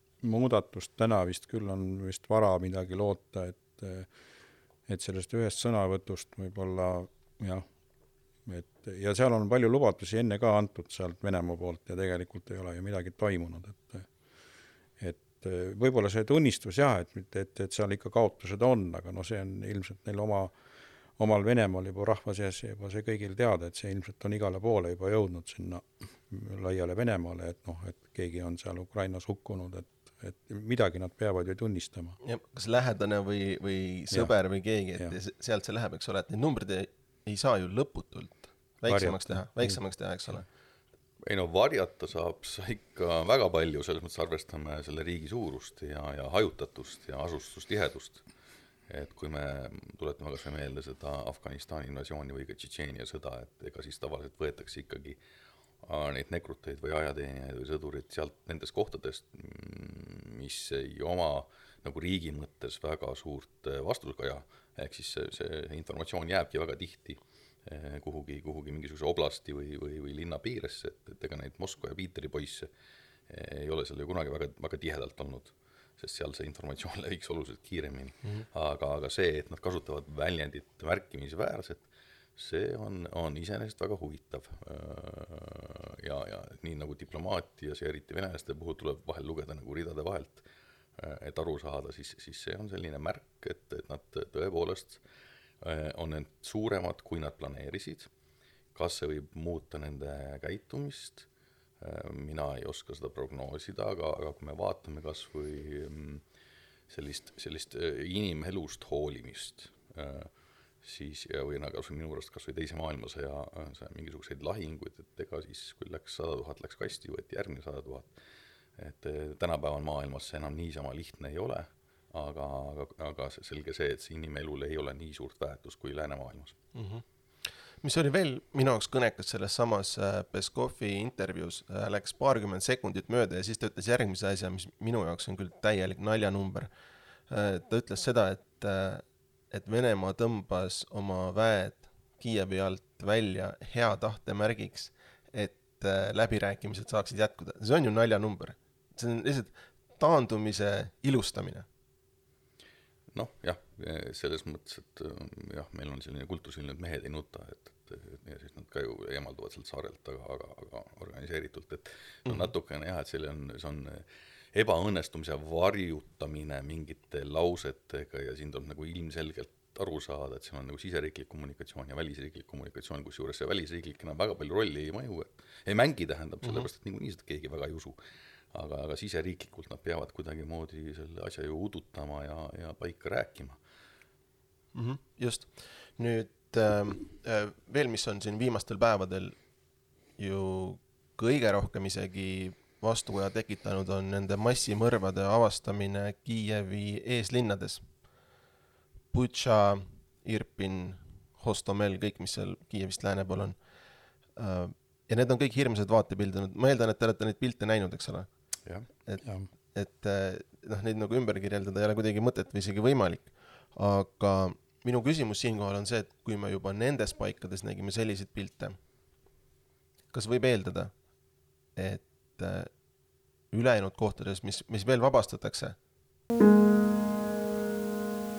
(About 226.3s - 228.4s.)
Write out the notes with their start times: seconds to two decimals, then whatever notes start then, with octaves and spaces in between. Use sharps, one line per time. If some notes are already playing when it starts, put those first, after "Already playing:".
Already playing: A#3
226.40 G#3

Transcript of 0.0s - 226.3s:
muudatust täna vist küll on vist vara midagi loota, et äh, et sellest ühest sõnavõtust võib-olla jah, et ja seal on palju lubadusi enne ka antud sealt Venemaa poolt ja tegelikult ei ole ju midagi toimunud, et et eh, võib-olla see tunnistus jah, et, et, et seal ikka kaotused on, aga noh, see on ilmselt neil oma, omal Venemaal juba rahva seas juba see kõigil teada, et see ilmselt on igale poole juba jõudnud sinna laiale Venemaale, et noh, et keegi on seal Ukrainas hukkunud, et et midagi nad peavad ju tunnistama. kas lähedane või, või sõber ja. või keegi, et ja. sealt see läheb, eks ole, et neid numbreid ei, ei saa ju lõputult väiksemaks teha, väiksemaks teha, eks ole ei no varjata saab sa ikka väga palju, selles mõttes arvestame selle riigi suurust ja, ja hajutatust ja asustustihedust. et kui me tuletame kas või meelde seda Afganistani invasiooni või ka Tšetšeenia sõda, et ega siis tavaliselt võetakse ikkagi neid nekruteid või ajateenijaid või sõdureid sealt nendest kohtadest, mm, mis ei oma nagu riigi mõttes väga suurt äh, vastukaja, ehk siis see, see informatsioon jääbki väga tihti kuhugi, kuhugi mingisuguse oblasti või, või, või linna piiresse, et, et ega neid Moskva ja Piiteri poisse eh, ei ole seal ju kunagi väga, väga tihedalt olnud, sest seal see informatsioon leviks oluliselt kiiremini mm. -hmm. aga, aga see, et nad kasutavad väljendit märkimisväärselt, see on, on iseenesest väga huvitav. Äh, ja, ja nii nagu diplomaatias ja eriti venelaste puhul tuleb vahel lugeda nagu ridade vahelt, äh, et aru saada, siis, siis see on selline märk, et, et nad tõepoolest Äh, on need suuremad, kui nad planeerisid. kas see võib muuta nende käitumist? Äh, mina ei oska seda prognoosida, aga, aga kui me vaatame kas või mm, sellist, sellist äh, inimelust hoolimist, siis või no kas või minu arust kas või Teise maailmasõja mingisuguseid lahinguid, et ega siis, kui läks sada tuhat, läks kasti, võeti järgmine sada tuhat. et tänapäeval maailmas see enam niisama lihtne ei ole aga, aga, aga selge see, et see inimelul ei ole nii suurt väärtust kui läänemaailmas mm. -hmm mis oli veel minu jaoks kõnekas selles samas äh, Peskovi intervjuus, äh, läks paarkümmend sekundit mööda ja siis ta ütles järgmise asja, mis minu jaoks on küll täielik naljanumber. Äh, ta ütles seda, et, et Venemaa tõmbas oma väed Kiievi alt välja hea tahte märgiks, et läbirääkimised saaksid jätkuda, see on ju naljanumber. see on lihtsalt taandumise ilustamine noh, jah, selles mõttes, et jah, meil on selline kultus selline, et mehed ei nuta, et, et, et ja siis nad ka ju eemalduvad sealt saarelt, aga, aga, aga organiseeritult, et no mhm. natukene jah, et see on, see on ebaõnnestumise varjutamine mingite lausetega ja siin tuleb nagu ilmselgelt aru saada, et seal on nagu siseriiklik kommunikatsioon ja välisriiklik kommunikatsioon, kusjuures see välisriiklik enam väga palju rolli ei mõju, et ei mängi, tähendab, sellepärast et niikuinii seda keegi väga ei usu aga, aga siseriiklikult nad peavad kuidagimoodi selle asja ju udutama ja, ja paika rääkima mm. -hmm, just, nüüd ähm, äh, veel, mis on siin viimastel päevadel ju kõige rohkem isegi vastukaja tekitanud, on nende massimõrvade avastamine Kiievi eeslinnades. Butša, Irpin, Hostomel, kõik, mis seal Kiievist lääne pool on. Äh, ja need on kõik hirmsad vaatepildid, ma eeldan, et te olete neid pilte näinud, eks ole? et, et eh, noh, neid nagu ümber kirjeldada ei ole kuidagi mõtet või isegi võimalik. aga minu küsimus siinkohal on see, et kui me juba nendes paikades nägime selliseid pilte, kas võib eeldada, et eh, ülejäänud kohtades, mis, mis veel vabastatakse,